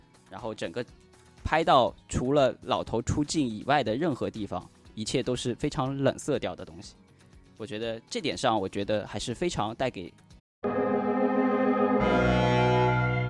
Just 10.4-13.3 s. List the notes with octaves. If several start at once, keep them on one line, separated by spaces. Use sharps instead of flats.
G#3 B3 C4 G#4
B1 B2 F5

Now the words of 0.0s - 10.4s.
然后整个拍到除了老头出镜以外的任何地方，一切都是非常冷色调的东西。我觉得这点上，我觉得还是非常带给